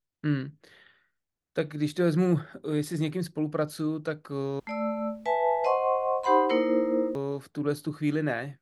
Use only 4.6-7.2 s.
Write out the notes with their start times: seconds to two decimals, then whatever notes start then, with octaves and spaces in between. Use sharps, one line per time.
4.67 A3 D5 E6
5.26 B4 E5 G#5 A5
5.64 C5 D#5 F#5 C6 C#6
6.23 D#4 G4 C5 F#5 B5 C6
6.49 A#3 D#4 E4 A#4 C5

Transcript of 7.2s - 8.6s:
v tuhle tu chvíli ne.